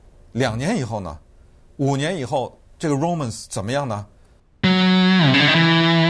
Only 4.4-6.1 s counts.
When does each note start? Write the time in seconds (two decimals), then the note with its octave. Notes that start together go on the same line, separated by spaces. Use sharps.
4.64 F#3
5.26 C3
5.34 C#3
5.40 D3
5.48 D#3
5.55 E3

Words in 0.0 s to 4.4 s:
两年以后呢？五年以后，这个 Romans 怎么样呢？